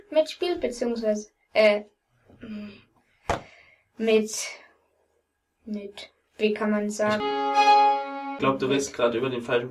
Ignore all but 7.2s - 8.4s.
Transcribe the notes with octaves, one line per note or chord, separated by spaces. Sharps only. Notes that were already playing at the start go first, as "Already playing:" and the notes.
Already playing: C#4 G#4
G#4 G#5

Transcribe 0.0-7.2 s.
mitspielt, beziehungsweise äh, mit mit wie kann man sagen? Ich